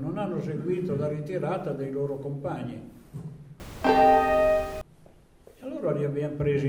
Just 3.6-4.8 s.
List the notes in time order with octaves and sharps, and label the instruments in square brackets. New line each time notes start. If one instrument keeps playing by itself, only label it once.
[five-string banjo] C4 G4 A4 [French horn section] D#5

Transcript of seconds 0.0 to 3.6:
non hanno seguito la ritirata dei loro compagni.